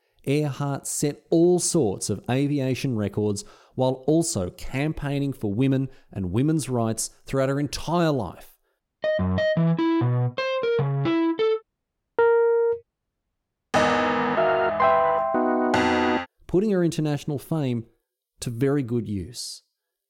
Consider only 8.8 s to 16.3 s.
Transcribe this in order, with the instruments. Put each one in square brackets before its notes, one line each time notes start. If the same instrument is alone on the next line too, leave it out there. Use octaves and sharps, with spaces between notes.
[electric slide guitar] D#5
F#2
D#5
E3
E4
B2
C5
A#4
C#3
E4
A4
[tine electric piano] A#4
[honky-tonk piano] G#1 E2 D#5 [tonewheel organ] B3 A#4
[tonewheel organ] F#4 A#4 F5 [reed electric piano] E5
[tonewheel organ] B4 [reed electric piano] E5 G5 C6
[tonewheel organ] B3 D#4 F#4
[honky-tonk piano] F2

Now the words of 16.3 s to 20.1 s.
putting her international fame to very good use.